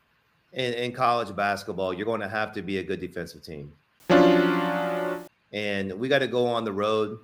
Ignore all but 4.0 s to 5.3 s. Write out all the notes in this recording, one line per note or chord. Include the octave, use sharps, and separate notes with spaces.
F3 F#3 C#4 D4 F4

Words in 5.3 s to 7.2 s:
and we got to go on the road.